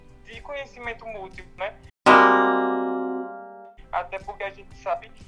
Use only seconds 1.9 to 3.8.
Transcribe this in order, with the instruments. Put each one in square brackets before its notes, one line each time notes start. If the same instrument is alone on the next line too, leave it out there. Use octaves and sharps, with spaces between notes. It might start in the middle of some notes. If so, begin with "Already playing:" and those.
[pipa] G3 G#3 A#3 [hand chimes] C4 F#4 C6